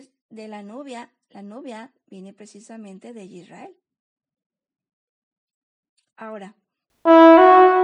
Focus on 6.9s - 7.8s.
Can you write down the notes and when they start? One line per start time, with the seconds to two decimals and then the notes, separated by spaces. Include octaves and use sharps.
7.06 E4
7.38 F#4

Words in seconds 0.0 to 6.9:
es de la novia, la novia viene precisamente de Israel. Ahora,